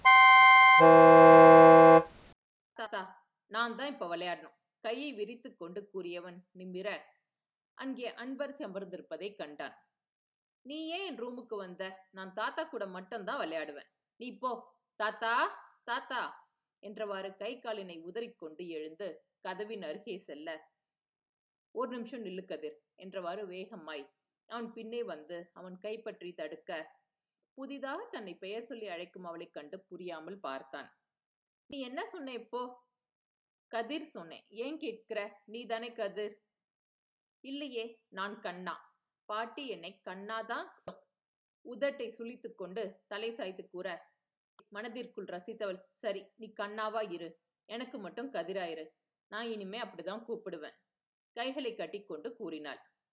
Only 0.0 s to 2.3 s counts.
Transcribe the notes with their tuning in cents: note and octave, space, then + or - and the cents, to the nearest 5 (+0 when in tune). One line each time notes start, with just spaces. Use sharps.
G5 -35 C6 +0
E3 -20 C5 +0